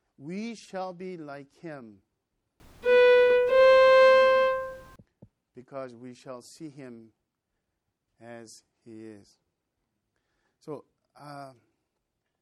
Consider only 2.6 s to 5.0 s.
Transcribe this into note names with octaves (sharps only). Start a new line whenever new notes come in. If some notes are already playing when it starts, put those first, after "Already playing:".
B4
C5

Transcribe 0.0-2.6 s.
we shall be like Him